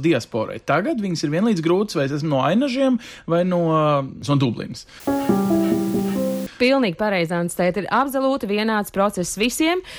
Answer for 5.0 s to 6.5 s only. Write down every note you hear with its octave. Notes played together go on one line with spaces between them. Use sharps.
C#4
G3
E4
G3
G3
C4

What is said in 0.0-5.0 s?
diasporai. Tagad viņas ir vienlīdz grūtas, vai es esmu no Ainažiem vai no, no Dublinas.